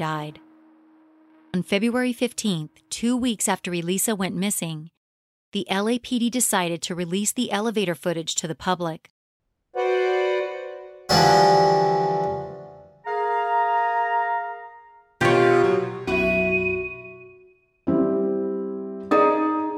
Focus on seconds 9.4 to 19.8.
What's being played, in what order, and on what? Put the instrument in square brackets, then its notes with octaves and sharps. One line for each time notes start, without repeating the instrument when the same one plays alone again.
[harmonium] F#4 B4 C5 D5 F#5
[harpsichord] D3 E3 F3 G3 F#4
[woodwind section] G#4 A#4 F5 A#5
[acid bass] B2 [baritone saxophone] F4 [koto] G4 C#5
[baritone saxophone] F#3
[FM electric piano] B1 F#2 [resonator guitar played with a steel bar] E4 E5 [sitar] F#4 [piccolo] D#7
[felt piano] G3 C4 E4
[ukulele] D#4 G#4 D5 [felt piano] D#5 D#6